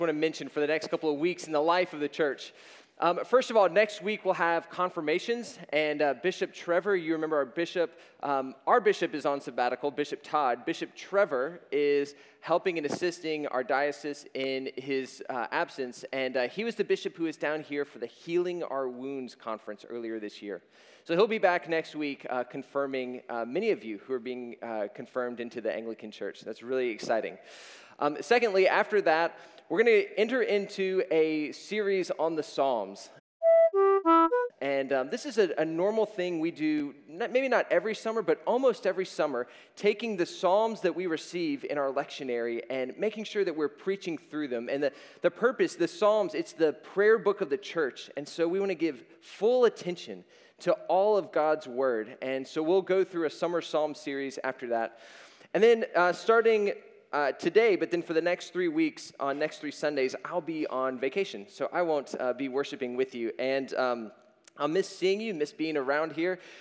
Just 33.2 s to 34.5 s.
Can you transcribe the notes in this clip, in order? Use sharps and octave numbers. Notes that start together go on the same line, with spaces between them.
E5
G4
E4
B4